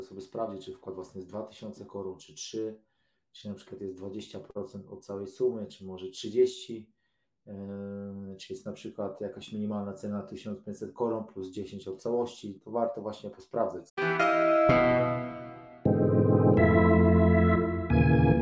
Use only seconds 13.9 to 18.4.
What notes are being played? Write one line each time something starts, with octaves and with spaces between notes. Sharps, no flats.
E3 B3 G4
E4 D#5 F5
B2
G#2 B2 D3 E3 G#3 C4
F2 A3 E4 F4 E5
D#2 A#2 C#3 E3 A#3 G#5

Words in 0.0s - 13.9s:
sobie sprawdzi, czy wkład własny jest 2000 koron, czy 3, czy na przykład jest 20% od całej sumy, czy może 30, czy jest na przykład jakaś minimalna cena 1500 koron plus 10 od całości, to warto właśnie posprawdzać